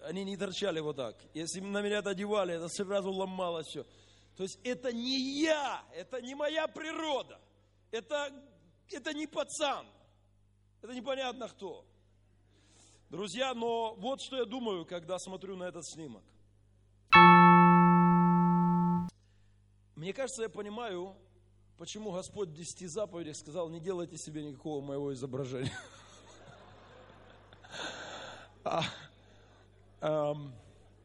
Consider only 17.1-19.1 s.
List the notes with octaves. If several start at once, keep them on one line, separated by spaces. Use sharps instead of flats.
F3 A5 C#6 E6